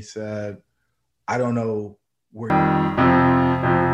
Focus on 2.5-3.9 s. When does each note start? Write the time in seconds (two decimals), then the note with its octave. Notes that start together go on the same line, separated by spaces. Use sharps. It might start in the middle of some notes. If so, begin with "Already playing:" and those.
Already playing: F2 D#3 G3
2.97 F2 C3 F3
3.63 F2 C3 F3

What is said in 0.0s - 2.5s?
said, I don't know where